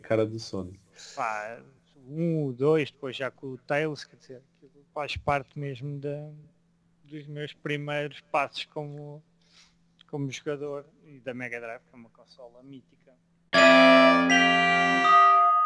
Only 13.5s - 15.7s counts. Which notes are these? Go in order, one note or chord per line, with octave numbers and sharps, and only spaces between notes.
F2 D5 E5 G#6 D#7
G4 F5 B6 F7 G7
D#6